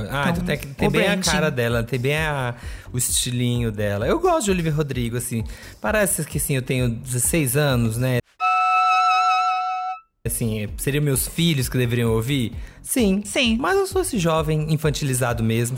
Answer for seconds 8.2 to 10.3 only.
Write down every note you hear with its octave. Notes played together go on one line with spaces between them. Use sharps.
F#5 E6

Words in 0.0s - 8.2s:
Ah, então tem, tem bem a cara dela, tem bem a, o estilinho dela. Eu gosto de Olivia Rodrigo, assim. Parece que, assim, eu tenho 16 anos, né?